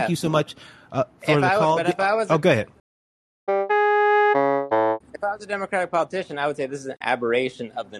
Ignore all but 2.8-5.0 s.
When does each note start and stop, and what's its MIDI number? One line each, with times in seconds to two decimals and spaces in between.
3.48 3.63 55
3.70 4.32 68
4.34 4.63 49
4.71 4.93 45